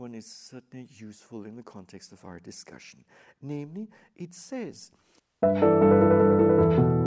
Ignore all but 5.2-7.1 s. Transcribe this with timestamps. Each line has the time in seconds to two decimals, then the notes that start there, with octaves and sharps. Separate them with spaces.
5.42 G2 B4 E5
5.62 E3 A4 D5
5.81 G2 A4
5.91 B4
6.01 E3 A4
6.10 B4
6.19 G2 A4
6.30 B4
6.39 E3 A4
6.49 B4
6.58 E2 E4 A4
6.78 B2